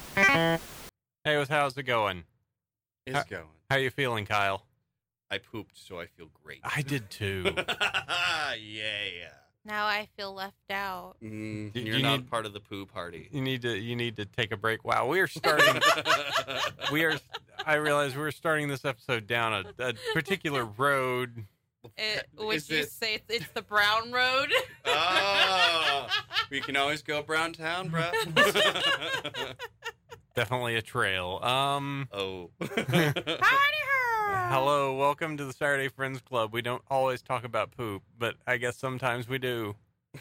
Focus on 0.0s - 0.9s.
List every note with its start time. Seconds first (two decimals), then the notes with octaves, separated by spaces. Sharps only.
0.17 G3
0.23 G4
0.29 C#4
0.34 E3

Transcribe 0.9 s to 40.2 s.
Hey, what's how's it going? It's How- going. How you feeling, Kyle? I pooped, so I feel great. I did too. yeah. Now I feel left out. Mm, You- you're you not need- part of the poo party. you need to you need to take a break. Wow, we are starting. we are. I realize we're starting this episode down a, a particular road. It, would Is you it- say it's, it's the Brown Road? Oh, we can always go brown town, bro. Definitely a trail. Um. oh. Howdy her. Hello, welcome to the Saturday Friends Club. We don't always talk about poop, but I guess sometimes we do.